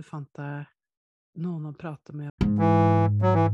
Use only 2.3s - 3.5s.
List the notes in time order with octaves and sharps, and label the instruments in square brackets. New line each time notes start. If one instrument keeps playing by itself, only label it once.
[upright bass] G#2
[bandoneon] E3
F#3
E3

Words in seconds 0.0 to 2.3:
du fant deg noen å prate med